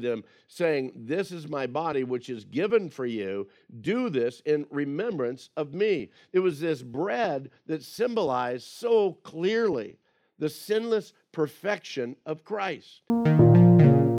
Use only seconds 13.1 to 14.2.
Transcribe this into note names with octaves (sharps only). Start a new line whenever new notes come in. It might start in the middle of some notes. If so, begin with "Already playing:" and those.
Already playing: A#3
D#3
A#2
F3
D#3
C#3 A#3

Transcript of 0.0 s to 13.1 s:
them, saying, This is my body, which is given for you. Do this in remembrance of me. It was this bread that symbolized so clearly the sinless perfection of Christ.